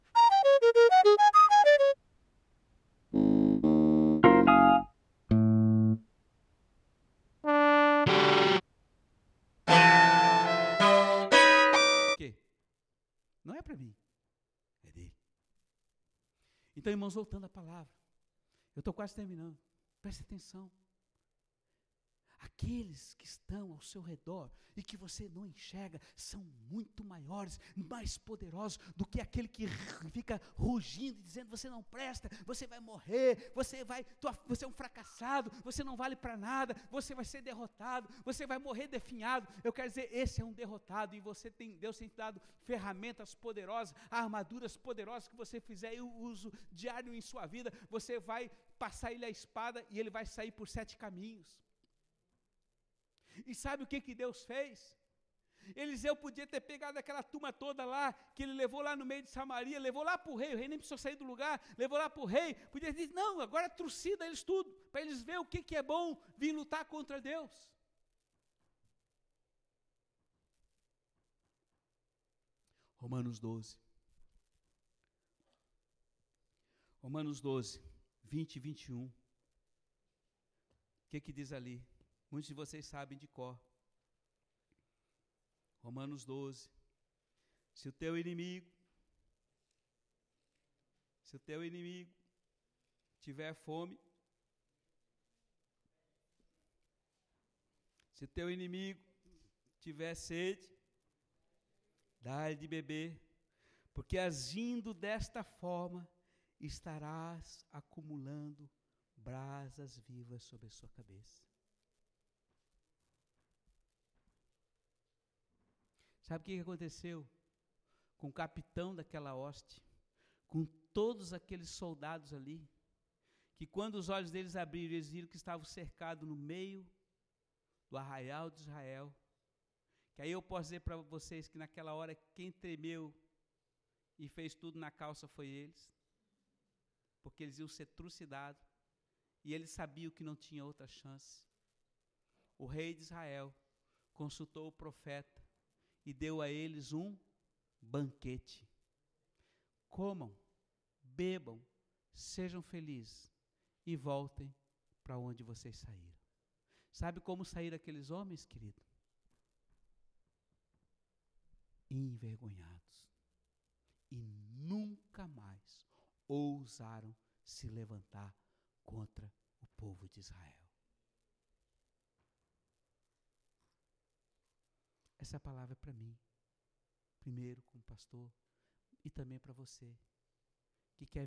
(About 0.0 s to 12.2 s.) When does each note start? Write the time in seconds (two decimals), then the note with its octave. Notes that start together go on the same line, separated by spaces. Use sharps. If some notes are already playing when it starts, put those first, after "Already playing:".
0.15 A#5
0.31 G5
0.44 C#5
0.62 A#4
0.75 A#4
0.90 F#5
1.04 G#4
1.18 G#5
1.34 D#6
1.50 G#5
1.65 D5
1.79 C#5
3.13 G#1
3.63 D#2
4.24 F#1 F4 A#4 C5
4.47 F5 G#5 D#6
5.31 A2
7.46 D4
8.07 D3 F#3 G4
9.68 F2 C3 E3 A5
10.47 E5
10.80 G3
11.32 D#4 B4 C#5 B5 G#6
11.73 D6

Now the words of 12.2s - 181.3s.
quê? Não é para mim. É dele. Então, irmãos, voltando à palavra. Eu estou quase terminando. Preste atenção aqueles que estão ao seu redor e que você não enxerga são muito maiores, mais poderosos do que aquele que fica rugindo e dizendo você não presta, você vai morrer, você vai, você é um fracassado, você não vale para nada, você vai ser derrotado, você vai morrer definhado. Eu quero dizer, esse é um derrotado e você tem Deus tem te dado ferramentas poderosas, armaduras poderosas que você fizer o uso diário em sua vida, você vai passar ele a espada e ele vai sair por sete caminhos. E sabe o que, que Deus fez? Eliseu podia ter pegado aquela turma toda lá, que ele levou lá no meio de Samaria, levou lá para o rei, o rei nem precisou sair do lugar, levou lá para o rei, podia dizer, não, agora trucida eles tudo, para eles verem o que, que é bom vir lutar contra Deus. Romanos 12. Romanos 12, 20 e 21. O que, que diz ali? Muitos de vocês sabem de cor. Romanos 12. Se o teu inimigo, se o teu inimigo tiver fome, se o teu inimigo tiver sede, dá-lhe de beber, porque agindo desta forma, estarás acumulando brasas vivas sobre a sua cabeça. Sabe o que aconteceu com o capitão daquela hoste, com todos aqueles soldados ali, que quando os olhos deles abriram, eles viram que estavam cercados no meio do arraial de Israel. Que aí eu posso dizer para vocês que naquela hora quem tremeu e fez tudo na calça foi eles, porque eles iam ser trucidados e eles sabiam que não tinha outra chance. O rei de Israel consultou o profeta e deu a eles um banquete. Comam, bebam, sejam felizes e voltem para onde vocês saíram. Sabe como saíram aqueles homens, querido? Envergonhados. E nunca mais ousaram se levantar contra o povo de Israel. Essa palavra é para mim, primeiro como pastor, e também para você, que quer